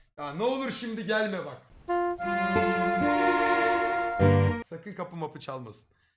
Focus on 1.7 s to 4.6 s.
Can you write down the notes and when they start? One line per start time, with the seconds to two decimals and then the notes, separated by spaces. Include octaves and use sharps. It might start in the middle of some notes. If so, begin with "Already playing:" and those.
1.89 F4
2.20 F#3 G3 F4 F5
2.56 A4
3.01 D4 F4 F#4 A#4
4.19 G2 D3 A#3 A#4